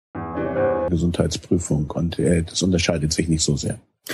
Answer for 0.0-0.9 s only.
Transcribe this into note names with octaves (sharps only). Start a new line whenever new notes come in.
E2
C3 E3 G3 D5
C#5
E2 C5
C#5